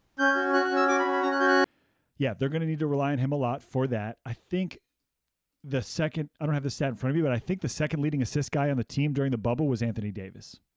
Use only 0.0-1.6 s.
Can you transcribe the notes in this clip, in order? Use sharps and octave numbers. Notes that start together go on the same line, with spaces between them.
C#4 G6
F#4
F#4 F#6
F#6
C#4
E6
F#4 D6
B5
C#4
B5
C#4 A#5
F#6
F#4 G6
F#6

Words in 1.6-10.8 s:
yeah, they're going to need to rely on him a lot for that. I think the second, I don't have the stat in front of me, but I think the second leading assist guy on the team during the bubble was Anthony Davis.